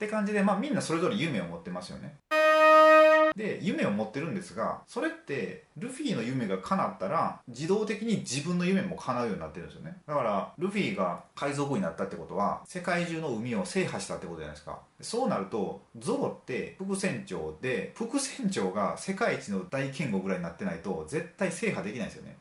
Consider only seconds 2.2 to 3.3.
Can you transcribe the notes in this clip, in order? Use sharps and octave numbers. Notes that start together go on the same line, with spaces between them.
D#4